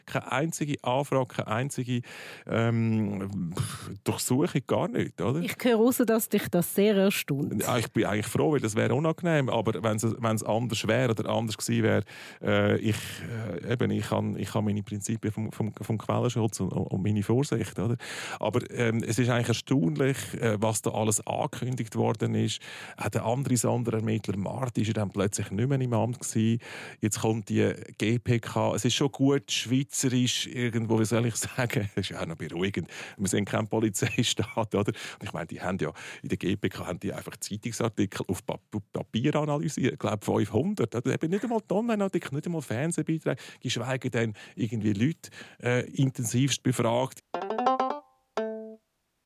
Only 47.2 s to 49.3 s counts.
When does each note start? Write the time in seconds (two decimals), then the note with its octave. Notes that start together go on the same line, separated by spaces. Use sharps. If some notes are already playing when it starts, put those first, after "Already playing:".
47.34 F3
47.42 G3
47.50 A3
47.58 B3
47.66 C4
47.80 C4
47.90 D4
48.37 A3